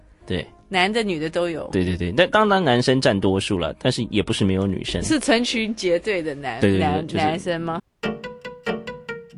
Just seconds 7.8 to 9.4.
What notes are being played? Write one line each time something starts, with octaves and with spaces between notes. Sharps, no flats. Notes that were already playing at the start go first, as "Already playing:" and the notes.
C#3 F#3 A3 D4 A#4
B4
B4
C#3 F#3 A3 D4 A#4
B4
A#4